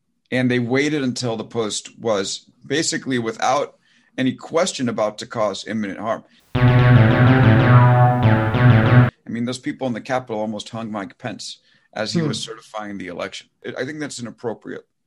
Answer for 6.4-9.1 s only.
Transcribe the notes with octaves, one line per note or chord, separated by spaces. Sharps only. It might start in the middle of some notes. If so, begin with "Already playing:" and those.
B2
B2
B2
A2
B2
C3
A2
B2
A2
B2
A2
B2